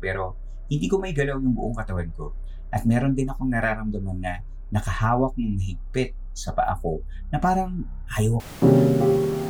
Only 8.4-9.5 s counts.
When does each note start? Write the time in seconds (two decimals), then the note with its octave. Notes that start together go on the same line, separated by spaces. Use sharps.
8.62 C3 D#3 G3 A#3 C#4 F#4 G#4
9.00 F4 G4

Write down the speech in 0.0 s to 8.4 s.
pero hindi ko may galaw yung buong katawan ko at meron din akong nararamdaman na nakahawak ng mahigpit sa paa ko na parang ayaw